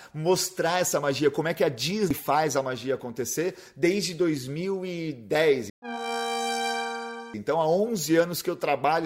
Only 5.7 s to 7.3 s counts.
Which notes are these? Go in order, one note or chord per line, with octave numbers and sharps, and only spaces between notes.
A#3 G5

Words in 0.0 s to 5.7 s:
mostrar essa magia, como é que a Disney faz a magia acontecer, desde 2010.